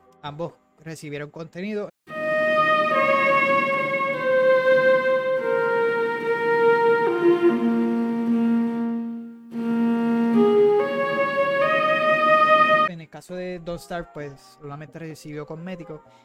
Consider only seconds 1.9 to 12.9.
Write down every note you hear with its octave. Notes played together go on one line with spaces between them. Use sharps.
D#5
C#5
C#5
C5
A#4
A#4
F4
A#3
A#3
A#3
G#4
C#5
D#5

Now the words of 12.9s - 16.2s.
En el caso de Don't Star, pues solamente recibió cosméticos.